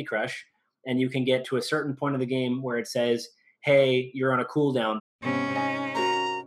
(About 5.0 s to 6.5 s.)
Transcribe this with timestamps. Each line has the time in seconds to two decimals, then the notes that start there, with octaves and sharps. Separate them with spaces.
5.22 G#2 C3 B3 C#4
5.55 D#4 D#5 G#5
5.95 F#4 A#4 C5 A#5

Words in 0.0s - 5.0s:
crush and you can get to a certain point of the game where it says hey you're on a cooldown